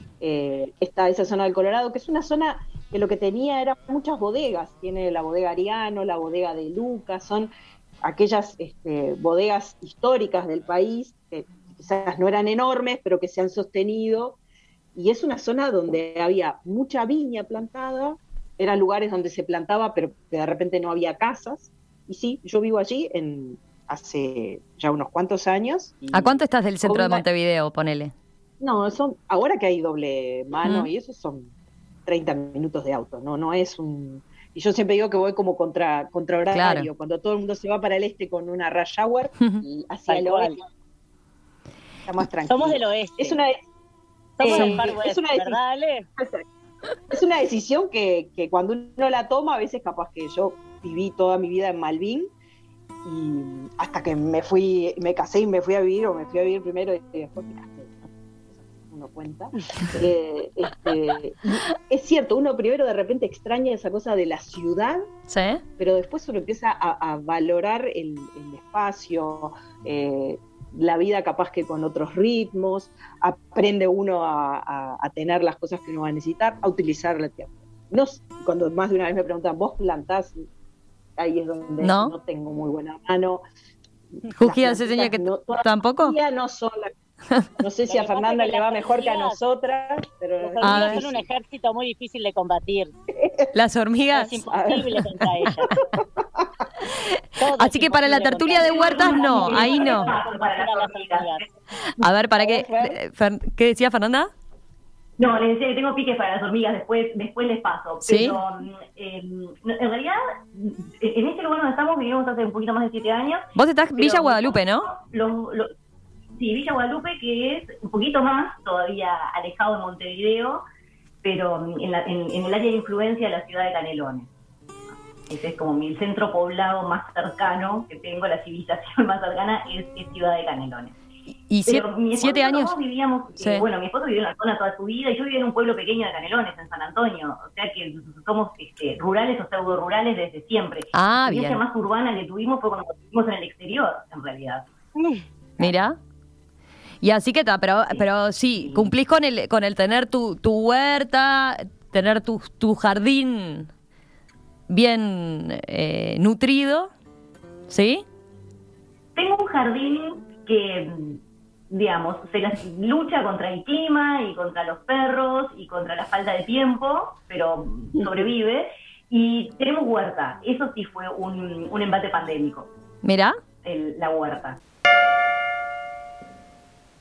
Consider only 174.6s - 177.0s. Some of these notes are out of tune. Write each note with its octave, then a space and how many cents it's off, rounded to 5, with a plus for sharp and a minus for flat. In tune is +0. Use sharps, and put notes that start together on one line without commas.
D5 -15 F5 +20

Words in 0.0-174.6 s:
eh, está esa zona del Colorado, que es una zona que lo que tenía eran muchas bodegas. Tiene la bodega Ariano, la bodega de Lucas, son aquellas este, bodegas históricas del país, que quizás no eran enormes, pero que se han sostenido. Y es una zona donde había mucha viña plantada, eran lugares donde se plantaba, pero que de repente no había casas. Y sí, yo vivo allí en hace ya unos cuantos años. y- ¿A cuánto estás del centro de Montevideo, ponele? no, son, ahora que hay doble mano y eso son 30 minutos de auto, no, no es un... Y yo siempre digo que voy como contra, contra horario, Claro. cuando todo el mundo se va para el este con una rush hour y hacia el oeste está más tranquilo. Somos del oeste. Es una, Somos eh, del Far es una decisión- ¿verdad, Ale? es una decisión que, que cuando uno la toma, a veces capaz que yo viví toda mi vida en Malvin y hasta que me fui, me casé y me fui a vivir, o me fui a vivir primero y después casé. Uno cuenta. Eh, este, es cierto, uno primero de repente extraña esa cosa de la ciudad, ¿Sí? pero después uno empieza a, a valorar el, el espacio, eh, la vida capaz que con otros ritmos, aprende uno a, a- a tener las cosas que uno va a necesitar, a utilizar la tierra. No, cuando más de una vez me preguntan, ¿vos plantás? ahí es donde ¿No? no, tengo muy buena mano. Juji Las hace señal que no- tampoco. no son las- No sé si a Fernanda es que le va mejor que a nosotras, pero hormigas son un ejército muy difícil de combatir. Las hormigas. Es imposible contra ellas. Todo Así que para la tertulia de huertas no, ahí no. A ver, ¿para qué? Eh, ¿Qué decía Fernanda? No, les decía que tengo piques para las hormigas, después, después les paso. ¿Sí? Pero eh, en realidad, en este lugar donde estamos vivimos hace un poquito más de siete años. Vos estás Villa Guadalupe, ¿no? los- los- sí, Villa Guadalupe, que es un poquito más, todavía alejado de Montevideo, pero mm, en, la- en- en el área de influencia de la ciudad de Canelones. Ese es como mi centro poblado más cercano que tengo, la civilización más cercana es, es Ciudad de Canelones. Y Pero siete, mi esposo siete años. vivíamos, eh, bueno, mi esposo vivió en la zona toda su vida y yo vivía en un pueblo pequeño de Canelones, en San Antonio. O sea que somos este, rurales o pseudo rurales desde siempre. Ah, la experiencia bien. más urbana que tuvimos fue cuando vivimos en el exterior, en realidad. Mira. Y así que está, pero, pero sí, cumplís con el, con el tener tu, tu huerta, tener tu, tu jardín bien eh, nutrido, ¿sí? Tengo un jardín que, digamos, se las lucha contra el clima y contra los perros y contra la falta de tiempo, pero sobrevive. Y tenemos huerta. Eso sí fue un, un embate pandémico, Mira, el- la huerta.